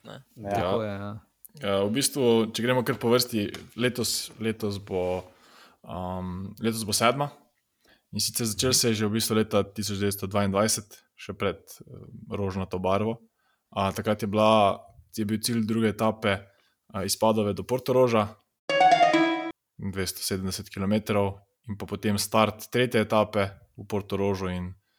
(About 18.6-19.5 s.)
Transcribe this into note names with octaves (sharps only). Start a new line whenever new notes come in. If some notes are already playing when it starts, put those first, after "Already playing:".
C#5
F#5
F5
D#5
E4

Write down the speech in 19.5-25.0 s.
270 km, in pa potem start tretje etape v Portorožu, in